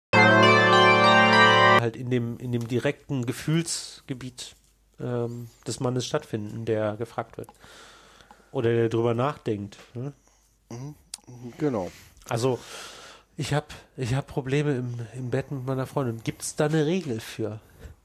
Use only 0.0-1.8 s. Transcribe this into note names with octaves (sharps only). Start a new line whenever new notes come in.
A2 F#3 A3 C5
D5
G5
A#5
B5